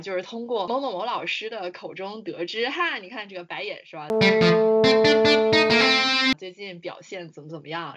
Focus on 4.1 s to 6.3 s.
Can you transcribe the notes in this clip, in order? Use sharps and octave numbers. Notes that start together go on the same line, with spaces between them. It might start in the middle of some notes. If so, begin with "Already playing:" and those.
Already playing: A3
G3
F3
C4
D4
D4
D#4
A#3
C4